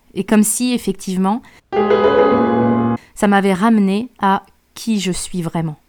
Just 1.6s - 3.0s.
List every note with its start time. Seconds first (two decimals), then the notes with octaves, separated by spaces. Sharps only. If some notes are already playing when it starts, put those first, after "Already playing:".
1.73 G4
1.76 G#3 G#4
1.90 G#4 B4
2.04 C#4 G#4 B4
2.18 G#4 B4
2.31 A#2
2.59 A#2